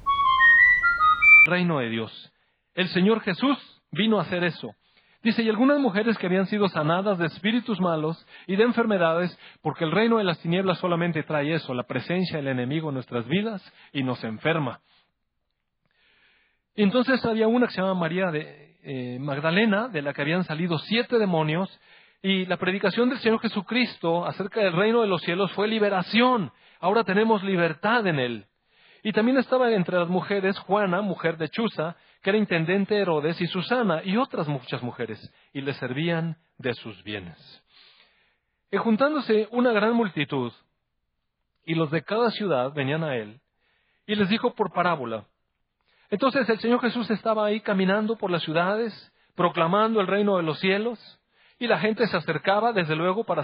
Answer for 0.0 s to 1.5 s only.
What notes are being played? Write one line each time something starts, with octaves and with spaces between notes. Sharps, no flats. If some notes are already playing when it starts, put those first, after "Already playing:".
C#6
C6
A#6
B6
F6
D#6
D7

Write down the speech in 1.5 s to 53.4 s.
reino de Dios. El Señor Jesús vino a hacer eso. Dice, y algunas mujeres que habían sido sanadas de espíritus malos y de enfermedades, porque el reino de las tinieblas solamente trae eso, la presencia del enemigo en nuestras vidas y nos enferma. entonces había una que se llama María de eh, Magdalena, de la que habían salido siete demonios, y la predicación del Señor Jesucristo acerca del reino de los cielos fue liberación. Ahora tenemos libertad en él. Y también estaba entre las mujeres Juana, mujer de Chuza, que era intendente Herodes, y Susana, y otras muchas mujeres, y le servían de sus bienes. Y juntándose una gran multitud, y los de cada ciudad venían a él, y les dijo por parábola. Entonces el Señor Jesús estaba ahí caminando por las ciudades, proclamando el reino de los cielos, y la gente se acercaba, desde luego, para